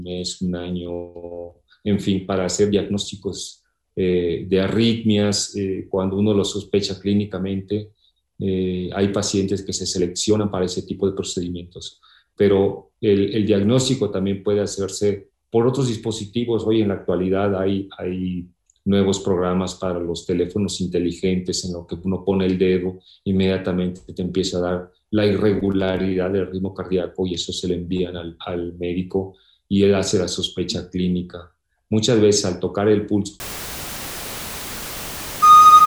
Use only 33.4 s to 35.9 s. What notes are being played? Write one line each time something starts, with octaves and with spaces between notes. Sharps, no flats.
D#6